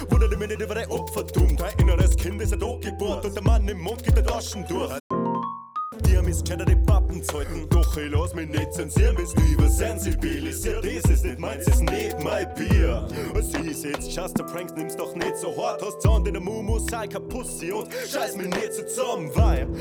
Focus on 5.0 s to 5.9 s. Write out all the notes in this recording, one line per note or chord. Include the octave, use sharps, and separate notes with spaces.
C3 F3 A#3 C6
A#5
C6
C#6
D#6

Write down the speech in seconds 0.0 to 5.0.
Wundert mich nicht über dein Opfertum. Dein inneres Kind ist ein Totgeburt und der Mann im Mund geht der Taschen durch.